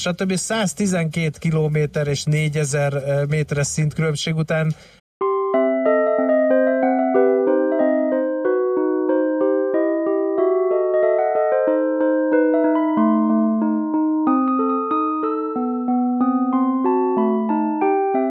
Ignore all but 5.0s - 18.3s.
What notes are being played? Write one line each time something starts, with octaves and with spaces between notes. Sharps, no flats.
G4 C6
C4 E5
A4 D#5
E5
C4
D#5
C4 C5
E5
C4 F#5
E5
G4 B4
D#4 C5
E5
C4 D#5
D#4 C5
F#4 B4
D#4
D#4 C5
G4 C5
E4 D#5
G4
F#4 E5
A4 D#5
D#5
A4 E5
F#5
A4 D#5
C5
D#4 C5
D#4 C5
D#4 B4
E5
D#4
B5
A3 C6
A3
D#4
D#4
C4 D#6
D#6
A4
D#6
D#4 D#6
A4 E6
B3
B3
C4 D#6
C4 C6
F#4 A5
A3 B5
D#4 A5
G4 G5
C4 E5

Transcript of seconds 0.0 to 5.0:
stb. 112 kilométer és 4000 eh, méteres szintkülönbség után